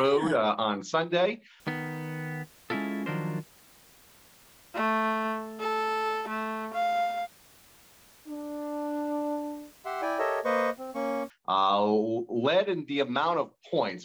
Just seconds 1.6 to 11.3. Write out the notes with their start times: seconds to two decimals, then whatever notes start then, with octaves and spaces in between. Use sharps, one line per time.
1.67 D#3 B3
2.70 G#3 C#4 D4 E4 F4 A4
3.06 D#3 F3 F#3 D4 A#4 C5
4.74 A3
5.60 A4
6.28 A3
6.74 F5
8.27 D4
9.85 G4 E5 F#5 C6
10.02 E4 D5 G5 G#5
10.19 G4 A4 A#4 C#5 D#5 E5
10.45 A#3 B4 C5 D#5 C#6
10.78 C4
10.95 A#3 C#4 C#6